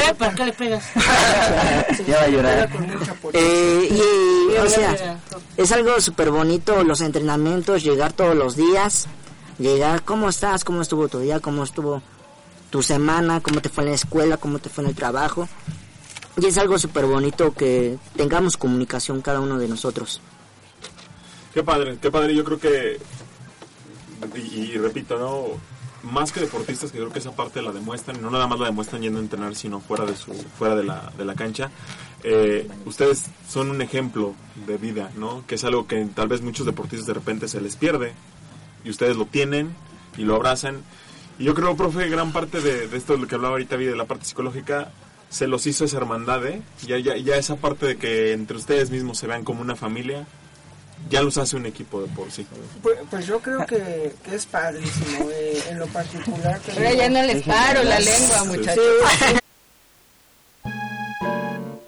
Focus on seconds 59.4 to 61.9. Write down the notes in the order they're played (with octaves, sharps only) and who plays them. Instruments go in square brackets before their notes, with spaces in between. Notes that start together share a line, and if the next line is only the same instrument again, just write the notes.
[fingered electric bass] B2 G#3 A3 [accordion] G#5
[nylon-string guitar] C#3 A3 A#3 [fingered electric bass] F#3 [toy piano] F4 F#4 D5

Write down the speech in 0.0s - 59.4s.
¿Para qué le pegas? Ya va a llorar. Eh, y, o sea, es algo súper bonito los entrenamientos, llegar todos los días, llegar, ¿cómo estás? ¿Cómo estuvo tu día? ¿Cómo estuvo tu semana? ¿Cómo te fue en la escuela? ¿Cómo te fue en el trabajo? Y es algo súper bonito que tengamos comunicación cada uno de nosotros. Qué padre, qué padre. Yo creo que, y, y repito, ¿no? Más que deportistas, que creo que esa parte la demuestran, no nada más la demuestran yendo a entrenar, sino fuera de su fuera de la, de la cancha. Eh, ustedes son un ejemplo de vida, ¿no? Que es algo que tal vez muchos deportistas de repente se les pierde, y ustedes lo tienen y lo abrazan. Y yo creo, profe, gran parte de, de esto de lo que hablaba ahorita, de la parte psicológica, se los hizo esa hermandad, ¿eh? Ya, ya, ya esa parte de que entre ustedes mismos se vean como una familia, ya los hace un equipo de por sí. Pues, pues yo creo que, que es padrísimo. eh, en lo particular. que Ahora ya no les paro la lengua, muchachos.